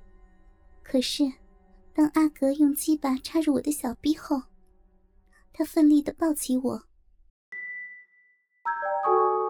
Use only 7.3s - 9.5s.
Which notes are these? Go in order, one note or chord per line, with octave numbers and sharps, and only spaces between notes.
B6
A#5 E6 G6 G#6
D5 G5
F#4 A4 G#5 C#6 D#6